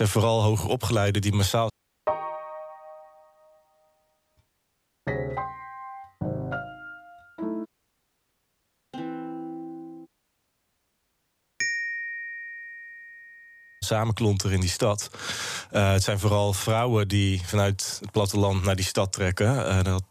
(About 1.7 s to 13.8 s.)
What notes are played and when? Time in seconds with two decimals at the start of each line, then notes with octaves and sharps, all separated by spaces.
2.07 D#5 G5 A#5 C#6
5.07 D2 C3 G#4 C#5 A#6 B6
5.37 G5 C6
6.21 G#1 C3
6.51 F5 F6
7.38 A3 D#4 E4
8.94 E3 C4
11.60 A#6 D7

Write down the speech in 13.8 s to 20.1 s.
samenklonteren in die stad. Uh, het zijn vooral vrouwen die vanuit het platteland naar die stad trekken. Uh, dat